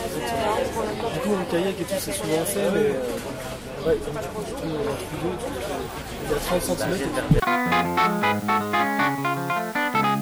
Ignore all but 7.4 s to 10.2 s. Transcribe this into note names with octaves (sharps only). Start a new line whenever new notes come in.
F#4
B3 F4
F2
F4 G#4
F3
F#4 A4
G#3
G#2 G#4 B4
G#2
F#4 A4
G#3
F4 G#4
C#4
C#3 D4 F#4
C#3
F4
F3
F4
A3
B3 D4
C#2 A4
G#4